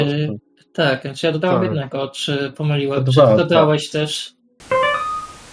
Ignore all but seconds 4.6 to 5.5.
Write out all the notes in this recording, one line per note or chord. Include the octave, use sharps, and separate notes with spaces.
C5
D5
D#6